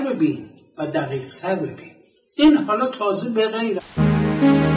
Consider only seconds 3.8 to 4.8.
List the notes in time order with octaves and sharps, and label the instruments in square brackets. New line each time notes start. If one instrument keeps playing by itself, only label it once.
[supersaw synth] D#2 D#3 G#3
C#4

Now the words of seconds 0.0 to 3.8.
ببین و دقیقتر ببین. این حالا تازه به غیر